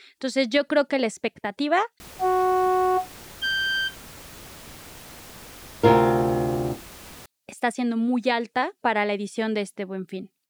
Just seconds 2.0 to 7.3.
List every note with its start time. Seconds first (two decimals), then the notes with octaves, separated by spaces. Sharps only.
2.21 F#4
3.42 G6
5.83 D2 G2 C3 F4 A#4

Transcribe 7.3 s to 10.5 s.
está siendo muy alta para la edición de este buen fin.